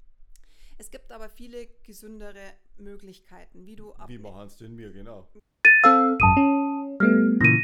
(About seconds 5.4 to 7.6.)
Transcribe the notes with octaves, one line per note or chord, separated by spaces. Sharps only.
A6 D#7
C4 A4 F5 E6
G#1 F#2 A5 D#6 D#7
C#4
G3 A3 B3 F6
A#2 C#3 E3 A#6 D#7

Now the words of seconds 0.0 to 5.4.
Es gibt aber viele gesündere Möglichkeiten, wie du Wie abnehmen machen es denn wir, genau.